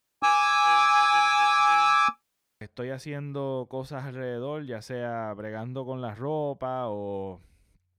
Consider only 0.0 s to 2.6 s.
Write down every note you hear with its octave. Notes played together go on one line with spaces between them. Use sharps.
G#5 D6 E6